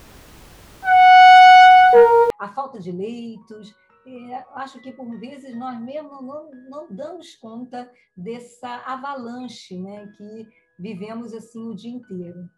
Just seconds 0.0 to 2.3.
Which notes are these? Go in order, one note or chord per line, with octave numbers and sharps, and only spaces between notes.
F#5
A#4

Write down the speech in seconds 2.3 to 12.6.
a falta de leitos, é, acho que por vezes nós mesmos não, não damos conta dessa avalanche né, que vivemos assim o dia inteiro.